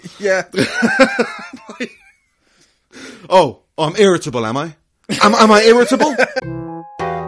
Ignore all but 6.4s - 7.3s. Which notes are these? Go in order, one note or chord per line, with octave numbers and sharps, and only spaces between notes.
C2 C3 E3 C5
G#5
E2 F#4 G4 D#5 F5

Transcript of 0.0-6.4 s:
Yeah. Oh, I'm irritable, am I? Am, am I irritable?